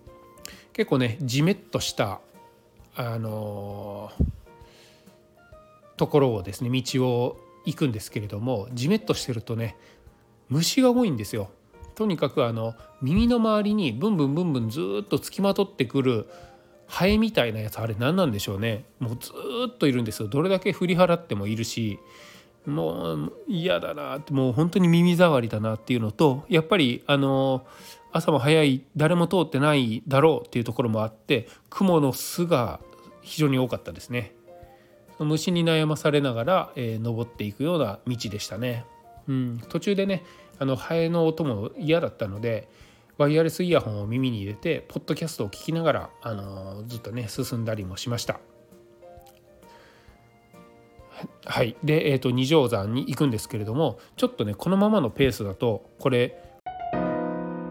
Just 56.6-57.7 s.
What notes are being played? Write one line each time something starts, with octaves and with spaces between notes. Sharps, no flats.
F#5
F5
F3 B3 D#4 D#5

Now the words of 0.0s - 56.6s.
結構ねじめっとしたあのところをですね道を行くんですけれどもじめっとしてるとね虫が多いんですよ。とにかくあの耳の周りにブンブンブンブンずっとつきまとってくるハエみたいなやつあれ何なんでしょうね。もうずっといるんですよ。どれだけ振り払ってもいるしもう嫌だなってもう本当に耳障りだなっていうのとやっぱりあの朝も早い誰も通ってないだろうっていうところもあって雲の巣が非常に多かったですね。虫に悩まされながら、えー、登っていくような道でしたね、うん、途中でねあのハエの音も嫌だったのでワイヤレスイヤホンを耳に入れてポッドキャストを聞きながら、あのずっとね進んだりもしました。はい。で、えーと、二条山に行くんですけれどもちょっとねこのままのペースだとこれ